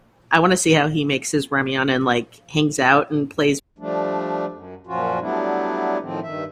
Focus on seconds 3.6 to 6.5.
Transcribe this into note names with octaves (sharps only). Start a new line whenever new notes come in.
F3 G3 A3 D4
F#2
F#2 A#2 F3 C#4 F4 F#4
F#3 G3 A3 B3 D4 E4
A2 D#3 F3 C4
G2 D#3 E5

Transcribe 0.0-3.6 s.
i want to see how he makes his ramyeon and like hangs out and plays